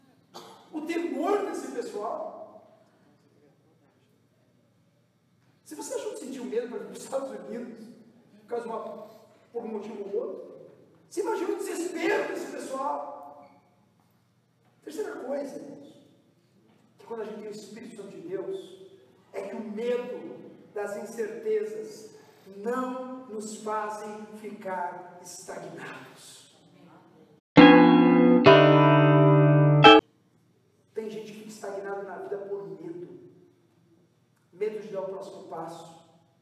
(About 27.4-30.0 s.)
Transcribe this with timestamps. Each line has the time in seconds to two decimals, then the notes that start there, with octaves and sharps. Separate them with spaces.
27.57 F3 B3 C#4 D4 B4 G#5
28.46 D3 D4 D#4 G4 E5 B5
29.84 D#4 A4 E5 G5 G#5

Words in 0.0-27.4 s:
O temor desse pessoal? Se você achou que sentiu medo para os Estados Unidos, por, causa uma, por um motivo ou outro, você imagina o desespero desse pessoal. Terceira coisa, irmãos, que quando a gente tem o Espírito Santo de Deus, é que o medo das incertezas não nos fazem ficar estagnados.